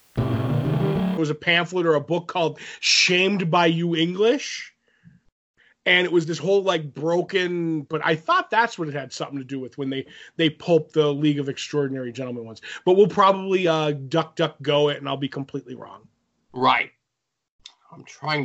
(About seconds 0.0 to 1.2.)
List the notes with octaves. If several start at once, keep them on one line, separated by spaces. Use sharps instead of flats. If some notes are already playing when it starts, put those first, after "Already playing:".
A2 C3
A2 C3
A#2 D3
C3 D#3
A3
D#3 G3
F#3 A3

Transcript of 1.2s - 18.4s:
it was a pamphlet or a book called "Shamed by You English." And it was this whole like broken but i thought that's what it had something to do with when they they pulped the league of extraordinary gentlemen ones but we'll probably uh duck duck go it and i'll be completely wrong right I'm trying